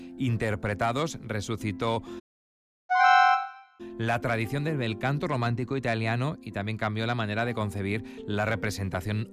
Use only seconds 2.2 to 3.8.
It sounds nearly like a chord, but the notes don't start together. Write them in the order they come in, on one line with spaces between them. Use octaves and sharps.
F#5 C6 G5 E6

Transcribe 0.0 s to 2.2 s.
interpretados. Resucitó